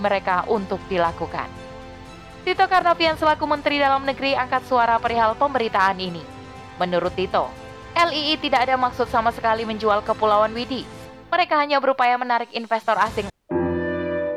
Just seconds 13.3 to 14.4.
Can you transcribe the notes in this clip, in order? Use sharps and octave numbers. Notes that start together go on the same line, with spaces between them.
F2 D#4 B4 D5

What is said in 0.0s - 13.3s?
mereka untuk dilakukan. Tito Karnavian selaku Menteri Dalam Negeri angkat suara perihal pemberitaan ini. Menurut Tito, LII tidak ada maksud sama sekali menjual Kepulauan Widi mereka hanya berupaya menarik investor asing